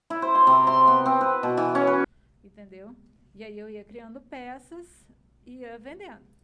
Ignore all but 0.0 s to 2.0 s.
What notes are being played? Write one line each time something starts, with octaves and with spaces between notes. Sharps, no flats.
E4
C5
C6
C3
C6
B3
C4
B4
B2
E3
C#4
B4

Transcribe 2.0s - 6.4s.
entendeu? E aí eu ia criando peças e ia vendendo.